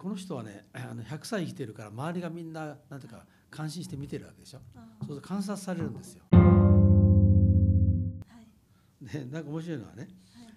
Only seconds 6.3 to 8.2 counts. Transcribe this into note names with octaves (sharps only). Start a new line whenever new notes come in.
E2 G2 F3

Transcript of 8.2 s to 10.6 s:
はい。でなんか面白いのはね、はい。